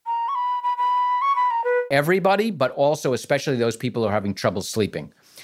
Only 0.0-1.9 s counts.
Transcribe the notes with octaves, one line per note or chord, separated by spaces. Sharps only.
A#5
C#6
B5
B5
B5
C#6
B5
A#5
B4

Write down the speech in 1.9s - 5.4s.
everybody, but also especially those people who are having trouble sleeping.